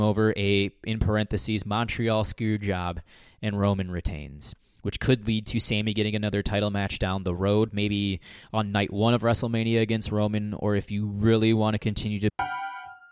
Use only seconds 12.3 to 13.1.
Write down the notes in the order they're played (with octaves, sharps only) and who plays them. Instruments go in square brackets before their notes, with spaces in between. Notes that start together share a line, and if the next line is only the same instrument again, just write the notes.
[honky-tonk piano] F#5 G5 B5 F6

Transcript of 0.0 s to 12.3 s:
over a in parentheses Montreal screw job, and Roman retains which could lead to Sami getting another title match down the road, maybe on night one of WrestleMania against Roman, or if you really want to continue to